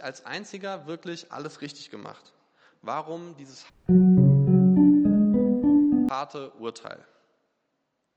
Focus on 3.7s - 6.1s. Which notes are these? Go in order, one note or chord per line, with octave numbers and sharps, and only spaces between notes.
F#3
C#3
F#3
D4
G#3
B3
D4
B3